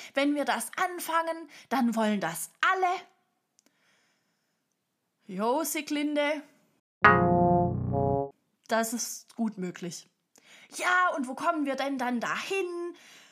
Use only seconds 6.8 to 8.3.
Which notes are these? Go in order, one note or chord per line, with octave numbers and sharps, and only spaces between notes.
B1 F#2 C#3 F3 G#3
C#3